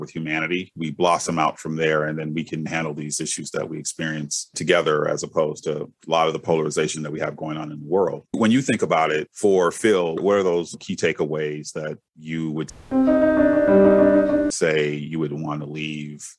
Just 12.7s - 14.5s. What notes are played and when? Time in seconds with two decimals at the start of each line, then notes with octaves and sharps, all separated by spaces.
12.91 C4
13.07 D#4
13.22 D#4
13.37 D4
13.53 D4
13.68 G3
13.84 D#4
13.99 D4
14.13 D#4
14.29 D4